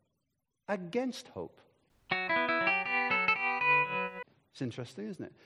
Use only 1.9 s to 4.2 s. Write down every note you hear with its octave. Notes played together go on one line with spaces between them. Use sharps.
F#3 F#4
E4
B3
E4
F#3
G4
B3 G4
F#3 A4
A4
B3 G4
D3 B4
F#3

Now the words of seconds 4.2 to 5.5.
It's interesting, isn't it?